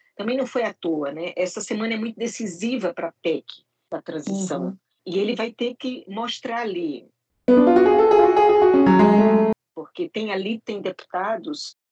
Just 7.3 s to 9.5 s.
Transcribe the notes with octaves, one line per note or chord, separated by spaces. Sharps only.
B3
D4
F4
F#4
G#4
A4
G#4
F4
F#4
G#4
G#4
F#4
C#4
F#3
G#3
A3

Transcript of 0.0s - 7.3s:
também não foi à toa, né? Essa semana é muito decisiva para a PEC da transição. Uhum. E ele vai ter que mostrar ali,